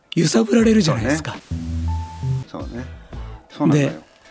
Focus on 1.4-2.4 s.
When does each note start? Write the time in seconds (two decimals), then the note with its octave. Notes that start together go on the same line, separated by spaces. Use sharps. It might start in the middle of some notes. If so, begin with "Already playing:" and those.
1.51 E2
1.88 A5
2.23 C3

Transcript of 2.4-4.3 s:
そうねそうねで